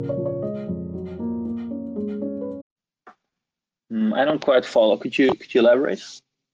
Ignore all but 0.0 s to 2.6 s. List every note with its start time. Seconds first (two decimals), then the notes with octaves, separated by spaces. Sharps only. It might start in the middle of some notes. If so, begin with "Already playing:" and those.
Already playing: A#1 C#3 A#4
0.09 C#5
0.17 F3
0.25 C#5
0.42 G#3 D#5
0.68 F2
0.94 F#3
1.19 A#3
1.45 A#3
1.71 C#4
1.96 G#3
2.22 C#4
2.41 B4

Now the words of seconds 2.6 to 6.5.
Mm, I don't quite follow. Could you could you elaborate?